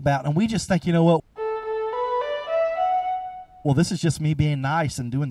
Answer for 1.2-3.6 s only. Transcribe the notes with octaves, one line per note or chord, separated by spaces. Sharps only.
A4
A4
B4
D5
E5
F#5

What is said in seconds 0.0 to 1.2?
about, and we just think, you know what,